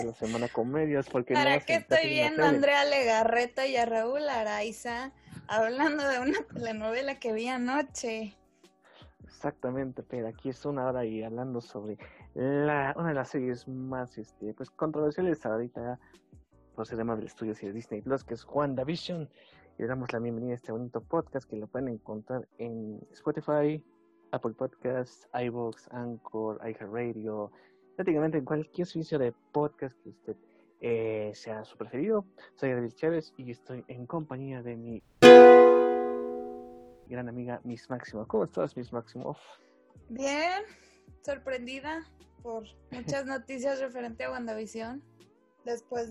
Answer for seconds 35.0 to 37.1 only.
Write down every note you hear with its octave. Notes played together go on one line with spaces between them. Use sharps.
B3 F4 G#4 B4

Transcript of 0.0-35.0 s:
la semana comedias? Porque ¿Para qué estoy viendo a Andrea Legarreta y a Raúl Araiza hablando de una telenovela que vi anoche? Exactamente, pero aquí es una hora y hablando sobre la, una de las series más este, pues controversiales ahorita procedemos del estudio de Disney Plus, que es WandaVision. Y le damos la bienvenida a este bonito podcast que lo pueden encontrar en Spotify, Apple Podcasts, iVoox, Anchor, iHeartRadio, prácticamente en cualquier servicio de podcast que usted eh, sea su preferido. Soy David Chávez y estoy en compañía de mi